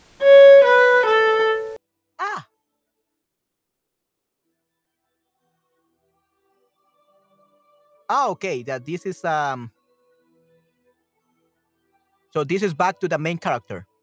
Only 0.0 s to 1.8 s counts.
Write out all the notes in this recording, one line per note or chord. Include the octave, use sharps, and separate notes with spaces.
C#5
B4
A4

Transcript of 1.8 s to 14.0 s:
¡Ah! Ah, okay. That this is um. So this is back to the main character,